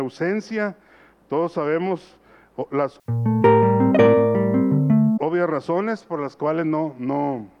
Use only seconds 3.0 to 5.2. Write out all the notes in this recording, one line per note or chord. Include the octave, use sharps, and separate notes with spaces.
A#2
A3
A2 G4 A#4
G3
C4
D#5
A2 A#4 D5
A2
G3
C4
D3
A3